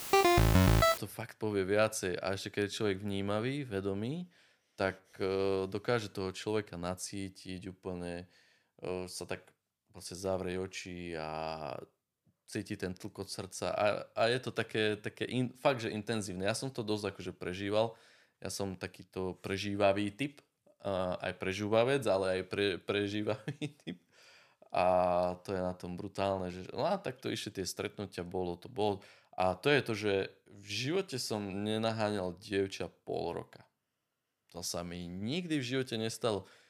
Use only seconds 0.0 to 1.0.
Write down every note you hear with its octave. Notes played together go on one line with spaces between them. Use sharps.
G4
F4
A1
F#2
A1
E5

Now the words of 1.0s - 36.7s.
to fakt povie viacej. A ešte keď je človek vnímavý, vedomý, tak uh, dokáže toho človeka nacítiť úplne, uh, sa tak proste zavrie oči a cíti ten tlkot srdca a, a je to také, také in, fakt, že intenzívne. Ja som to dosť akože prežíval. Ja som takýto prežívavý typ, uh, aj prežúvavec, ale aj pre, prežívavý typ. A to je na tom brutálne, že no a takto išli tie stretnutia, bolo to, bolo. A to je to, že v živote som nenaháňal dievča pol roka. to sa mi nikdy v živote nestalo.